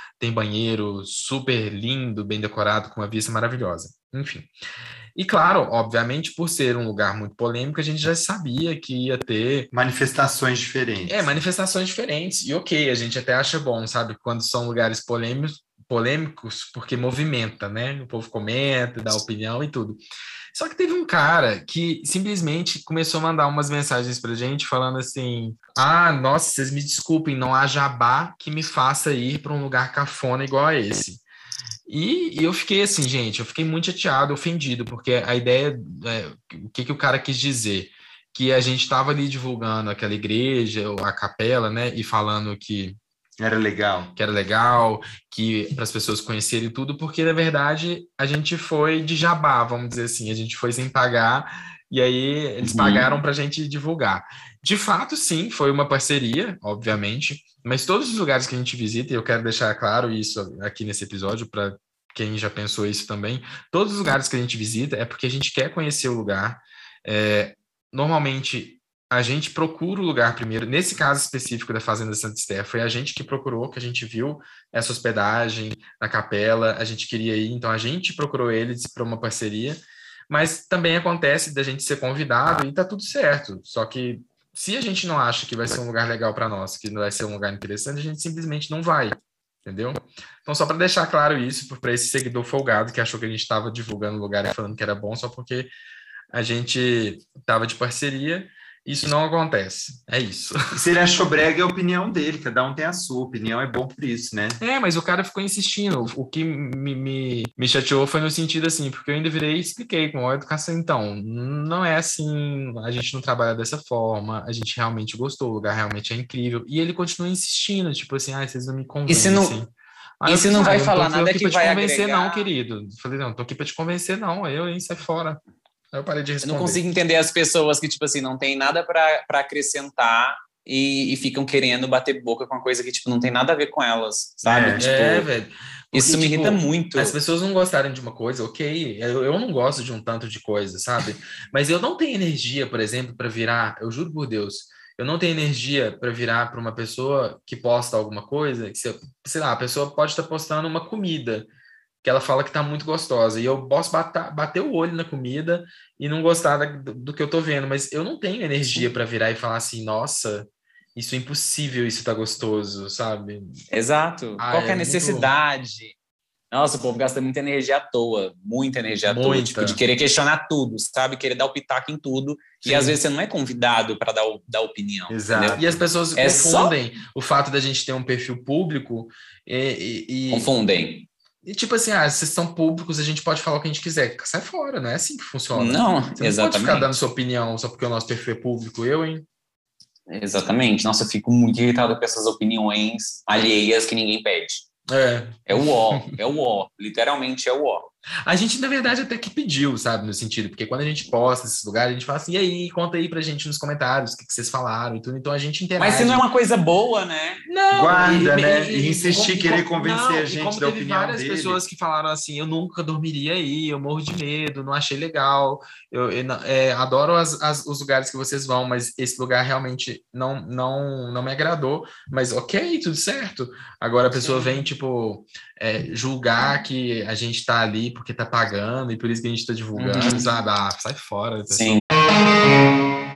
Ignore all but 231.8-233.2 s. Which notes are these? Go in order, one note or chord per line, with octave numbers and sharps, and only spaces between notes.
D#3
G#3
G#3
C#3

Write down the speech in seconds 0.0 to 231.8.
tem banheiro super lindo, bem decorado, com uma vista maravilhosa. Enfim. E claro, obviamente, por ser um lugar muito polêmico, a gente já sabia que ia ter Manifestações diferentes. é, manifestações diferentes. E ok, a gente até acha bom, sabe? Quando são lugares polêmicos, polêmicos, porque movimenta, né? O povo comenta, dá opinião e tudo. Só que teve um cara que simplesmente começou a mandar umas mensagens pra gente falando assim: Ah, nossa, vocês me desculpem, não há jabá que me faça ir para um lugar cafona igual a esse. E, e eu fiquei assim, gente, eu fiquei muito chateado, ofendido, porque a ideia, é, o que, que o cara quis dizer? Que a gente estava ali divulgando aquela igreja, ou a capela, né, e falando que Era legal. que era legal, que para as pessoas conhecerem tudo, porque na verdade a gente foi de jabá, vamos dizer assim, a gente foi sem pagar E aí eles Uhum. pagaram pra gente divulgar. De fato, sim, foi uma parceria, obviamente, mas todos os lugares que a gente visita, e eu quero deixar claro isso aqui nesse episódio para quem já pensou isso também, todos os lugares que a gente visita é porque a gente quer conhecer o lugar. É, normalmente a gente procura o lugar primeiro. Nesse caso específico da Fazenda Santa Esther, foi a gente que procurou, que a gente viu essa hospedagem na capela, a gente queria ir, então a gente procurou eles para uma parceria. Mas também acontece da gente ser convidado e tá tudo certo. Só que se a gente não acha que vai ser um lugar legal para nós, que não vai ser um lugar interessante, a gente simplesmente não vai. Entendeu? Então, só para deixar claro isso para esse seguidor folgado que achou que a gente estava divulgando o lugar e falando que era bom só porque a gente estava de parceria, isso não acontece. É isso. E se ele achou brega, é a opinião dele, cada um tem a sua opinião, é bom por isso, né? É, mas o cara ficou insistindo. O que me, me, me chateou foi no sentido assim, porque eu ainda virei e expliquei com a educação. Então, não é assim, a gente não trabalha dessa forma, a gente realmente gostou, o lugar realmente é incrível. E ele continua insistindo, tipo assim, ah, vocês não me convencem. se não- Aí e se não vai ah, eu falar tô nada aqui que pra te vai convencer, agregar- não, querido. Falei, não, tô aqui pra te convencer, não. Eu, hein, sai fora. Eu parei de Eu responder. não consigo entender as pessoas que, tipo assim, não tem nada pra acrescentar e, e ficam querendo bater boca com uma coisa que, tipo, não tem nada a ver com elas, sabe? É, Tipo, é, velho. isso Porque, me tipo, irrita muito. As pessoas não gostarem de uma coisa, ok. Eu, eu não gosto de um tanto de coisa, sabe? Mas eu não tenho energia, por exemplo, para virar. Eu juro por Deus, eu não tenho energia para virar para uma pessoa que posta alguma coisa. Que, se- sei lá, a pessoa pode estar postando uma comida que ela fala que tá muito gostosa. E eu posso bater, bater o olho na comida e não gostar da- do, do que eu tô vendo. Mas eu não tenho energia para virar e falar assim, nossa. Isso é impossível, isso tá gostoso, sabe? Exato. Ah, Qual é é a muito- necessidade? Nossa, o povo gasta muita energia à toa, muita energia à toa, Muita. tipo, de querer questionar tudo, sabe? Querer dar o pitaco em tudo. Sim. E às vezes você não é convidado para dar, o- dar opinião. Exato. entendeu? E as pessoas É só- confundem o fato da gente ter um perfil público e, e- e- Confundem. E, tipo assim, ah, vocês são públicos, a gente pode falar o que a gente quiser. Sai fora, não é assim que funciona. Não, Você não pode ficar exatamente. dando sua opinião só porque o nosso perfil é público. Eu, hein? Exatamente. Nossa, eu fico muito irritado com essas opiniões alheias que ninguém pede. É. É o ó, é o ó. Literalmente é o ó. A gente, na verdade, até que pediu, sabe, no sentido, porque quando a gente posta esses lugares, a gente fala assim, e aí, conta aí pra gente nos comentários o que, que vocês falaram e tudo. Então a gente interage. Mas se não é uma coisa boa, né? Não, Guarda, né? E insistir, como- querer convencer não, a e gente como da teve opinião várias dele. pessoas que falaram assim, eu nunca dormiria aí, eu morro de medo, não achei legal, eu, eu é, adoro as- as- os lugares que vocês vão, mas esse lugar realmente não, não, não me agradou, mas ok, tudo certo. Agora a pessoa vem, tipo, é, julgar que a gente tá ali porque tá pagando e por isso que a gente tá divulgando, Uhum. sabe? Ah, sai fora, é Sim.